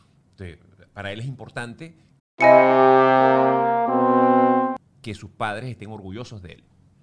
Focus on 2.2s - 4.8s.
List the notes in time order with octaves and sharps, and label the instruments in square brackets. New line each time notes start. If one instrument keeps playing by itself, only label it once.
[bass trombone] C3 [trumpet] E4 [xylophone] D#5 G#5 C#7
[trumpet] G4
A#3
[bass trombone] B2 [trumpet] C4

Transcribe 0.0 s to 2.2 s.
Entonces, para él es importante